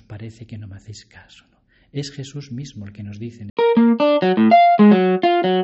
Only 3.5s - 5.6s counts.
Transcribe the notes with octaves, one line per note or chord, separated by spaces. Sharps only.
A#4
A#3
D4
F#3
A2
F5
G#3
F#3
F4
F#3